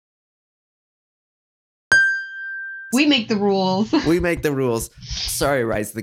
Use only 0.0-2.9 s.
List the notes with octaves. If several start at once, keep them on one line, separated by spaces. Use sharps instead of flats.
G6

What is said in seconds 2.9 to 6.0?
We make the rules. we make the rules. Sorry, Rise of the